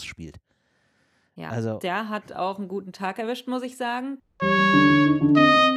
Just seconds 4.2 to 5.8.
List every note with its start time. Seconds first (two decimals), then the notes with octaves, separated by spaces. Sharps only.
4.41 G3 C#5
4.58 G3
4.73 D3
4.90 D3
5.05 D#4
5.21 D3
5.36 C4 D#5
5.53 C4